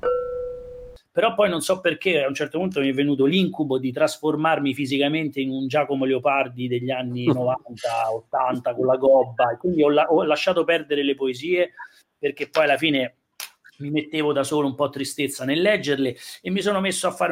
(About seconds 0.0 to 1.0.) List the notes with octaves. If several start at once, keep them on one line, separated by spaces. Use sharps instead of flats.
B4 C5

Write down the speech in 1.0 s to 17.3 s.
però poi non so perché a un certo punto mi è venuto l'incubo di trasformarmi fisicamente in un Giacomo Leopardi degli anni 90, 80 con la gobba, e quindi ho, la- ho lasciato perdere le poesie perché poi alla fine mi mettevo da solo un po' tristezza nel leggerle e mi sono messo a fare